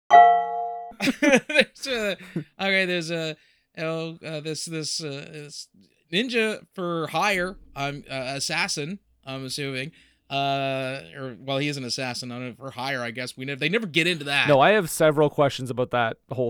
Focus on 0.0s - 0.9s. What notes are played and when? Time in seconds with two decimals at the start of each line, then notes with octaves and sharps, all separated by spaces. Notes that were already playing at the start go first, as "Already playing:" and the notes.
0.11 A#4 F5 G#5 C#6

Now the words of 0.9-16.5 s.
there's a, okay, there's a oh, uh, this this, uh, this ninja for hire. I'm uh, assassin. I'm assuming. Uh, or well, he is an assassin. I don't know for hire. I guess we never. They never get into that. No, I have several questions about that whole